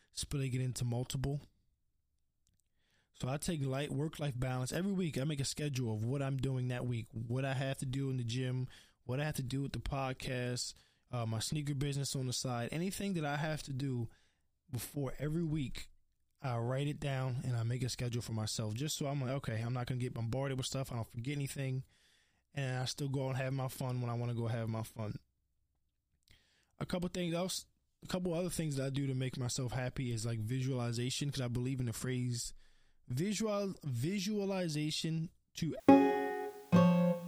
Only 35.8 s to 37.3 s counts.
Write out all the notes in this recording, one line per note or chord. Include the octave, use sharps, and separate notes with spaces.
C#4 F#4 G#4
F3 C5 C#5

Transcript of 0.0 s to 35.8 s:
splitting it into multiple. So I take light work life balance every week. I make a schedule of what I'm doing that week, what I have to do in the gym, what I have to do with the podcast, uh, my sneaker business on the side, anything that I have to do before every week. I write it down and I make a schedule for myself just so I'm like, okay, I'm not gonna get bombarded with stuff. I don't forget anything, and I still go and have my fun when I want to go have my fun. A couple things else, a couple other things that I do to make myself happy is like visualization because I believe in the phrase visual visualization to